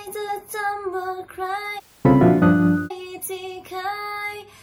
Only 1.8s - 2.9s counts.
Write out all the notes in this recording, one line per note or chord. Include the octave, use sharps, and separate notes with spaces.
C2 C#3 C4 F4 A4 B5
A#2 F3 D4 F4 F#4 E5
G2 F3 D4 D#6 F#6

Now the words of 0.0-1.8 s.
จะจำว่าใคร